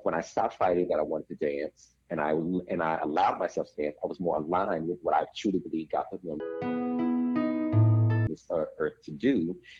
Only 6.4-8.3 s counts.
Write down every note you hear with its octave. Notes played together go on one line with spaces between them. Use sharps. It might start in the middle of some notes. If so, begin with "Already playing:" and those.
Already playing: E4 G#4 B4
B3
E4
D#4
A2
A4